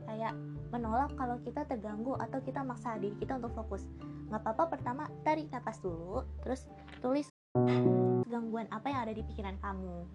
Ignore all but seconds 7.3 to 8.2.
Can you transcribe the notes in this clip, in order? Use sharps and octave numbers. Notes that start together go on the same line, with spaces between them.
B2
F#3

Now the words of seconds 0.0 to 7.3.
kayak menolak kalau kita terganggu atau kita maksa diri kita untuk fokus. Nggak apa-apa pertama tarik nafas dulu terus tulis